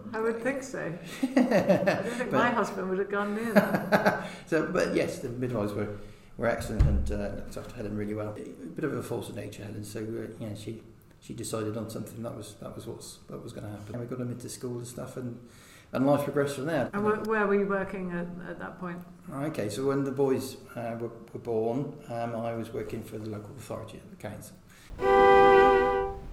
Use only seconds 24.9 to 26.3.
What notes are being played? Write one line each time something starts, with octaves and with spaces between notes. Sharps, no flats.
G4 B4